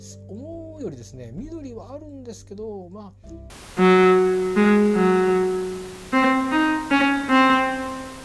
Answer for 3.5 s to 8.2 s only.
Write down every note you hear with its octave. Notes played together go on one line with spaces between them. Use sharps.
F#3
G#3
F#3
C4
D#4
C#4
C4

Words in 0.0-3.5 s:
思うよりですね緑はあるんですけどまあ